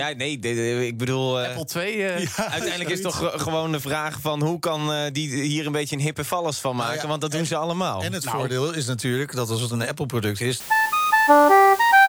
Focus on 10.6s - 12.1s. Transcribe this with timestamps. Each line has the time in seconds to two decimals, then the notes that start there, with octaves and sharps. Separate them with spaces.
10.71 A5
10.93 D#6
11.12 A5
11.29 D4
11.49 G4
11.80 A#5
11.93 G5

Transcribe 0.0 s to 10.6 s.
Ja, nee, de, de, ik bedoel... Apple 2? Ja, uiteindelijk is toch gewoon de vraag van... hoe kan die hier een beetje een hippe vallers van maken? Nou ja, Want dat doen en, ze allemaal. En het nou, voordeel is natuurlijk dat als het een Apple-product is...